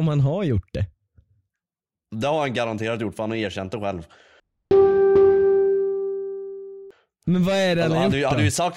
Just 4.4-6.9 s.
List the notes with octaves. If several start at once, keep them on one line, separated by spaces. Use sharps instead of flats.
G4
G4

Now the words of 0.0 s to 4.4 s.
om han har gjort det. Det har han garanterat gjort för han har erkänt det själv.